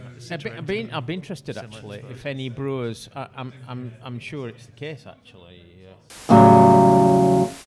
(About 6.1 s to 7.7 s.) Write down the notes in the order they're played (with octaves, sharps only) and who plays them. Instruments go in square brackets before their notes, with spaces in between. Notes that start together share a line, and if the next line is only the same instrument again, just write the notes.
[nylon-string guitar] E2 A2 C#3 F#3 G3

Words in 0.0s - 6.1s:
I'd be, citron I'd be, to it. I'd be interested actually suppose. if any brewers. I, I'm, I'm, I'm sure it's the case actually, uh,